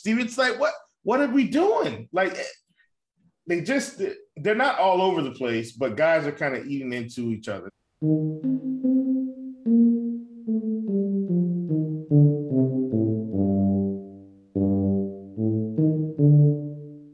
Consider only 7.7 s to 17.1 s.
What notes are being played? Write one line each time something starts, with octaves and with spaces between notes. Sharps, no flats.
D#3
C4
C4
A#3
A3
G3
F3
D#3
D3
C3
A2
G2
G2
A2
D#3
D3